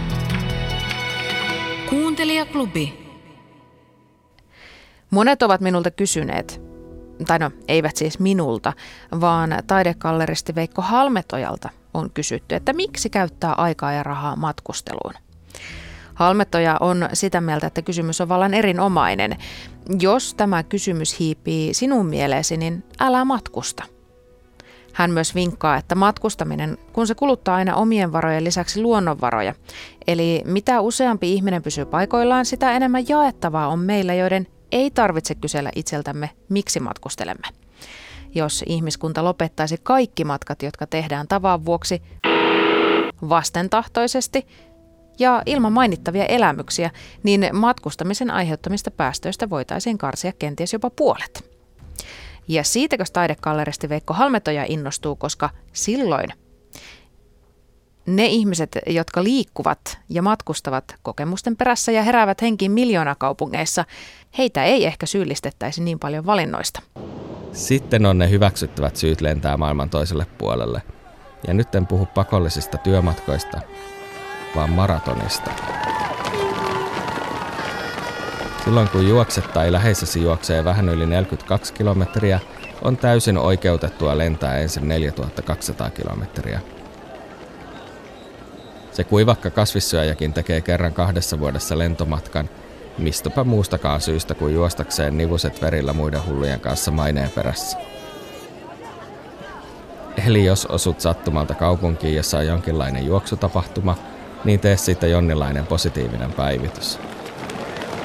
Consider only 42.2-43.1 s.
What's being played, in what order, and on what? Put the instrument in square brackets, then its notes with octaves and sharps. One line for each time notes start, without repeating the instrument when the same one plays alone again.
[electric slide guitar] E4 G#4 A#4 B4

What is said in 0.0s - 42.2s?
Kuuntelijaklubi. Monet ovat minulta kysyneet, tai no eivät siis minulta, vaan taidekalleristi Veikko Halmetojalta on kysytty, että miksi käyttää aikaa ja rahaa matkusteluun. Halmetoja on sitä mieltä, että kysymys on vallan erinomainen. Jos tämä kysymys hiipii sinun mieleesi, niin älä matkusta– hän myös vinkkaa, että matkustaminen, kun se kuluttaa aina omien varojen lisäksi luonnonvaroja, eli mitä useampi ihminen pysyy paikoillaan, sitä enemmän jaettavaa on meillä, joiden ei tarvitse kysellä itseltämme, miksi matkustelemme. Jos ihmiskunta lopettaisi kaikki matkat, jotka tehdään tavan vuoksi